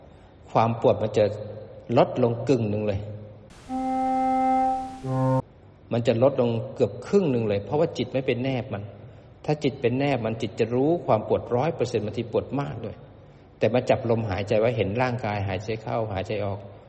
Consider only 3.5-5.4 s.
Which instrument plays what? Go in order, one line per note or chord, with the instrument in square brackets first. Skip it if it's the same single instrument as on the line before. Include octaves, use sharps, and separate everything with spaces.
[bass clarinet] C4
[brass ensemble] C3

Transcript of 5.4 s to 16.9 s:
มันจะลดลงเกือบครึ่งหนึ่งเลย เพราะว่าจิตไม่เป็นแนบมันถ้าจิตเป็นแนบมันจิตจะรู้ความปวดร้อยเปอร์เซ็นต์บางทีปวดมากด้วยแต่มาจับลมหายใจไว้เห็นร่างกายหายใจเข้าหายใจออก